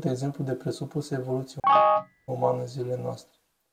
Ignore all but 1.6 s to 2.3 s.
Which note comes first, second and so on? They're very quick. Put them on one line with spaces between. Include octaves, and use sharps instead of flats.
G5 C#6 G#5 D#6 D#5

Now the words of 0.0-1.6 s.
exemplu de presupusă evoluție